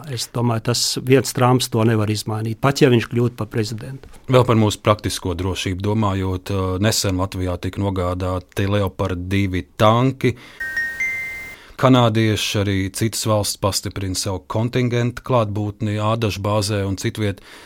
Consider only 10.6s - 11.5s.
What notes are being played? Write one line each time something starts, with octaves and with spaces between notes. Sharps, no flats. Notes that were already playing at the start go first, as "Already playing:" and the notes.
Already playing: G6 A#6
A#6
C7